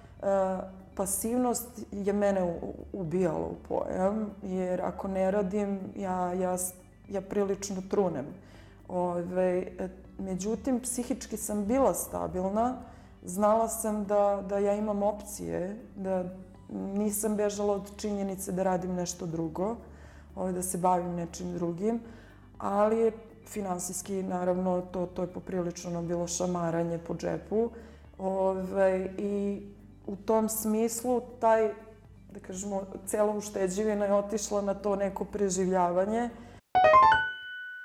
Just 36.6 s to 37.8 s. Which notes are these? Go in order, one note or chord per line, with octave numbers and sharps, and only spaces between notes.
F#5
D#5
C6
A5
F#6